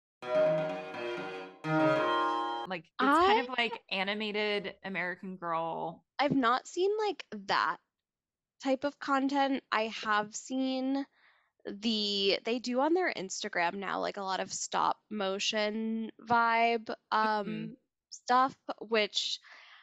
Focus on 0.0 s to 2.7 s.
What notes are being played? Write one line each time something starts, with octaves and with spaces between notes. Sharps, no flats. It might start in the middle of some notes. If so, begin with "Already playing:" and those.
B2
F#2
E2
F#2
F#2
A#2
F#2
D#3
C#3
A#2